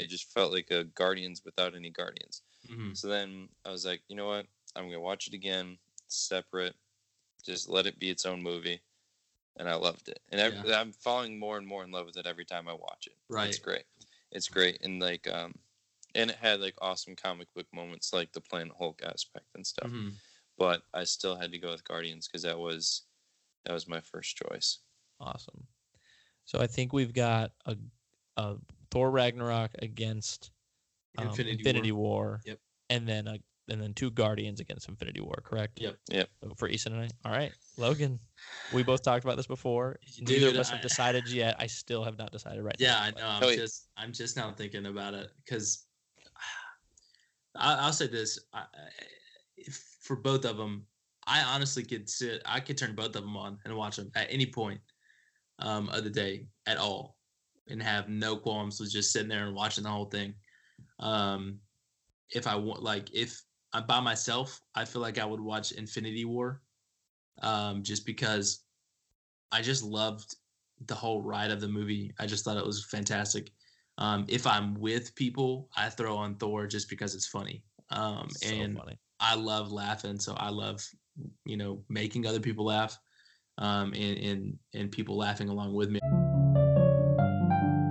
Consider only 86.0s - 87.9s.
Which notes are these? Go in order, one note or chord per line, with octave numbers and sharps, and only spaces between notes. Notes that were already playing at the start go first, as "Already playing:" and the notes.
Already playing: D2 C#3 E5
F3
C#3
E2 D5
F3 C#5
D3
G2 F5
F3
G5
D3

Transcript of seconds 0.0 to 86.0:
It just felt like a Guardians without any Guardians. hmm So then I was like, you know what? I'm gonna watch it again, separate. Just let it be its own movie, and I loved it. And I, I'm falling more and more in love with it every time I watch it. Right. It's great. It's great, and like, um, and it had like awesome comic book moments, like the Planet Hulk aspect and stuff. hmm But I still had to go with Guardians because that was that was my first choice. Awesome. So I think we've got a, a Thor Ragnarok against um, Infinity, Infinity, War. War. Yep. And then a, and then two Guardians against Infinity War, correct? Yep. Yep. So For Easton and I. All right. Logan. We both talked about this before. Dude, Neither of us I- have decided yet. I still have not decided right Yeah, now. I know. I'm Oh, yeah. just I'm just now thinking about it because I'll say this: I, I- for both of them, I honestly could sit. I could turn both of them on and watch them at any point um, of the day at all, and have no qualms with just sitting there and watching the whole thing. Um, if I want, like, if I'm by myself, I feel like I would watch Infinity War, um, just because I just loved the whole ride of the movie. I just thought it was fantastic. Um, if I'm with people, I throw on Thor just because it's funny. Um, So and funny. I love laughing, so I love you know making other people laugh, um, and and and people laughing along with me.